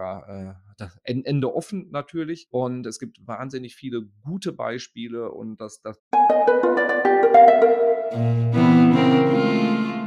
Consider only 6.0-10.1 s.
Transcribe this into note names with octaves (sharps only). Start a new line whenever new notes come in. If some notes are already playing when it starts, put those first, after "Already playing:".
G#5
D#5
B4
F4
D5
D5
G4
A#4
F5
E5
A#4
A#2
C3 E3 B3
C#3 C4 A#4
G#3 A3 F4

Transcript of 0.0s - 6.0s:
äh, das Ende offen natürlich und es gibt wahnsinnig viele gute Beispiele und das, das